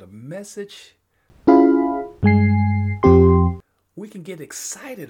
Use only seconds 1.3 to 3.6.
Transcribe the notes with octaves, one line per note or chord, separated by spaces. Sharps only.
C#4 E4 F4 G#4 F5 B5
G2 G#3 G#5 C7
F2 F3 C4 G4 C6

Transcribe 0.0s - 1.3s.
a message